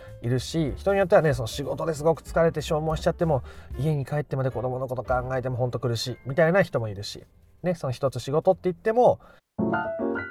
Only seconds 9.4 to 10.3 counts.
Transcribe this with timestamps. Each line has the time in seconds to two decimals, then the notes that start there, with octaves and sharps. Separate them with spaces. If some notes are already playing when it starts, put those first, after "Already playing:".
9.58 A2 C#3 F3 F#3 A3
9.72 F5 F#5 A5 D#6 F6 F#6
9.85 E5
9.99 A#3 C#4 F4 G4
10.15 F6 F#6 B6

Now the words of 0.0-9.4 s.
いるし人によってはねその仕事ですごく疲れて消耗しちゃっても家に帰ってまで子供のこと考えても本当苦しいみたいな人もいるし、ね、その一つ仕事って言っても、